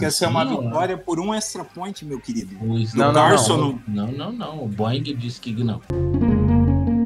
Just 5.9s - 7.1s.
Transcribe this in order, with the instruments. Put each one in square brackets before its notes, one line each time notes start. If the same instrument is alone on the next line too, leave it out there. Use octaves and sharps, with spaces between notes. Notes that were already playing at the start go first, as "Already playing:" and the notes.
Already playing: [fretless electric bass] F1 F2 C#3 F3
C#4
A#3
F1 F2 C#3 G#3
A#3
C#4
A#3